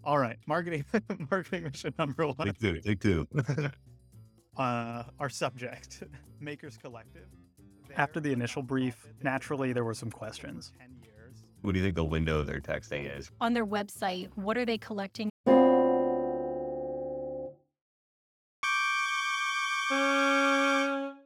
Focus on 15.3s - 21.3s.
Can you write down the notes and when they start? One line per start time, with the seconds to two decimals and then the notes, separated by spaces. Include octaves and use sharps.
15.46 D2 B3 C4 F4 C#5
18.63 C#6 D6 G6
19.91 C#4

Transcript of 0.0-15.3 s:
All right, marketing marketing mission number one. Take two. Take two. uh, our subject, Makers Collective. After the initial brief, naturally there were some questions. What do you think the window they're texting is? On their website, what are they collecting?